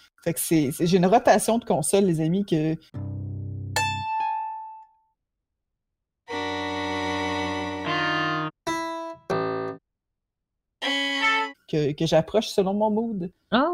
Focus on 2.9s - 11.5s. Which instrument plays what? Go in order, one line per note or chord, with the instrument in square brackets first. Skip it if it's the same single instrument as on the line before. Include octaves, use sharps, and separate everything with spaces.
[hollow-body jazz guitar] C2 G2
[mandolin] A5
[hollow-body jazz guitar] G#5
[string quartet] F#2 F#4 B5 [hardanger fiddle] D4 A#4
[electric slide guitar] D#3 [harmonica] F4
[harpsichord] E4
A1
[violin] C#4 B5
[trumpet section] A4